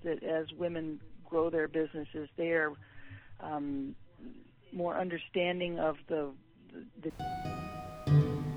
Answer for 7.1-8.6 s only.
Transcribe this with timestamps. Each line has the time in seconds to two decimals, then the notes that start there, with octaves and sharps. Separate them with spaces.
7.19 F#5
7.45 D#5
8.07 D3
8.21 B2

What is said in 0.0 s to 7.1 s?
that as women grow their businesses, they are um, more understanding of the the